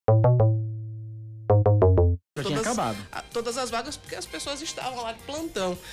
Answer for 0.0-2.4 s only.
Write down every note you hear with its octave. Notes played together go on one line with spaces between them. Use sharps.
A2
B2
A2
G#2
G#2
F#2
F2